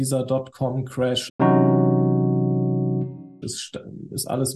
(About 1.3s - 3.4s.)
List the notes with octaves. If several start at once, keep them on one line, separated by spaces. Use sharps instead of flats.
C3 E3 F#3 C#4 D#4 F#4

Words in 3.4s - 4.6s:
es ist alles